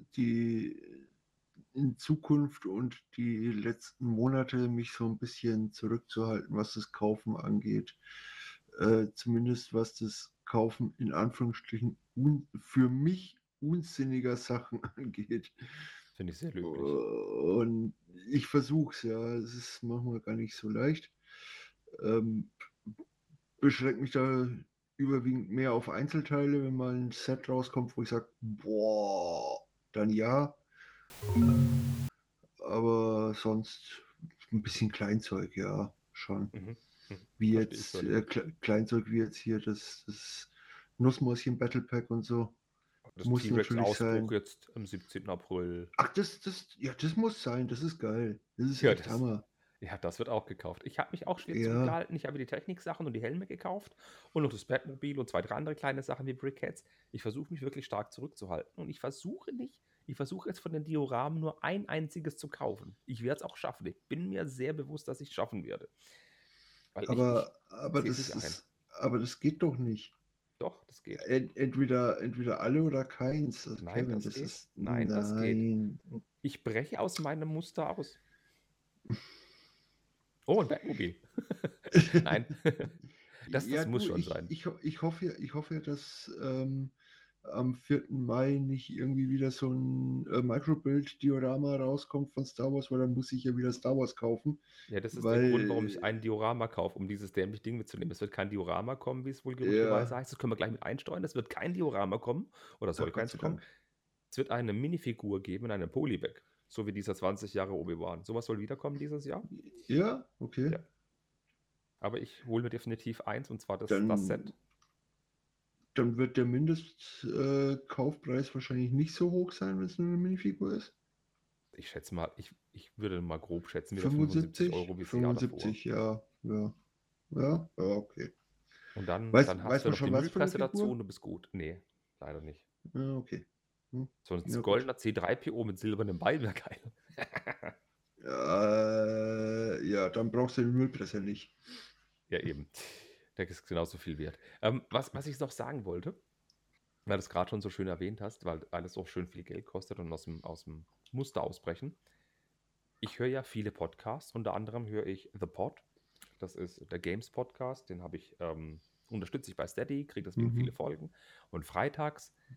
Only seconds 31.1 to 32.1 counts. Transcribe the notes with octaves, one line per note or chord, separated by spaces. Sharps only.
G#2
F#2
A#3
C#3
C3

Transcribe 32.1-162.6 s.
Aber sonst ein bisschen Kleinzeug, ja, schon. Mhm. Mhm. Wie jetzt, äh, Kleinzeug wie jetzt hier das, das Nussmäuschen Battle Pack und so. Das muss T-Rex-Ausbruch jetzt am 17. April. Ach, das, das, ja, das muss sein. Das ist geil. Das ist ja, echt das, Hammer. Ja, das wird auch gekauft. Ich habe mich auch schwer ja. zurückgehalten. Ich habe die Techniksachen und die Helme gekauft und noch das Batmobil und zwei, drei andere kleine Sachen wie Brickheads. Ich versuche mich wirklich stark zurückzuhalten und ich versuche nicht, ich versuche jetzt von den Dioramen nur ein einziges zu kaufen. Ich werde es auch schaffen. Ich bin mir sehr bewusst, dass ich es schaffen werde. aber, ich, aber, das ist, aber das geht doch nicht. Doch, das geht. Entweder, entweder alle oder keins. Das nein, Kevin, das, das ist, nein, nein, das geht. Ich breche aus meinem Muster aus. Oh, ein Bergmobil. nein. Das, das ja, muss du, schon ich, sein. Ich, ich, hoffe, ich hoffe, dass ähm, am 4. Mai nicht irgendwie wieder so ein äh, Microbuild-Diorama rauskommt von Star Wars, weil dann muss ich ja wieder Star Wars kaufen. Ja, das ist weil, der Grund, warum ich ein Diorama kaufe, um dieses dämliche Ding mitzunehmen. Es wird kein Diorama kommen, wie es wohl gerüchteweise ja. heißt. Das können wir gleich mit einsteuern. Es wird kein Diorama kommen, oder soll keins kommen. Es wird eine Minifigur geben in einem Polybag, so wie dieser 20 Jahre Obi-Wan. Sowas soll wiederkommen dieses Jahr. Ja, okay. Ja. Aber ich hole mir definitiv eins, und zwar das, dann, das Set dann wird der Mindestkaufpreis äh, wahrscheinlich nicht so hoch sein, wenn es nur eine Minifigur ist. Ich schätze mal, ich, ich würde mal grob schätzen, 75, 75 Euro wie 75, ja, ja. Ja, ja, okay. Und dann, weiß, dann hast du noch schon, die Müllpresse dazu und du bist gut. Nee, leider nicht. Ja, okay. Hm. Sonst ja, goldener C3PO mit silbernem Beil wäre geil. ja, ja, dann brauchst du die Müllpresse nicht. Ja, eben. Der ist genauso viel wert. Ähm, was, was ich noch sagen wollte, weil du es gerade schon so schön erwähnt hast, weil alles auch schön viel Geld kostet und aus dem, aus dem Muster ausbrechen. Ich höre ja viele Podcasts, unter anderem höre ich The Pod. Das ist der Games Podcast, den habe ich, ähm, unterstütze ich bei Steady, kriege deswegen mhm. viele Folgen. Und freitags